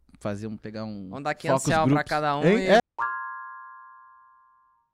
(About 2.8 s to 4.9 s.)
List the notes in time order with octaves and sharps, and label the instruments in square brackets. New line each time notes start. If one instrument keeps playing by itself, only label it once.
[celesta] A#5 C6 D6 F6 G#6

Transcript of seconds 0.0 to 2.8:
fazer um, pegar um. Vamos dar 500 focus reais pra cada um Hein? e É?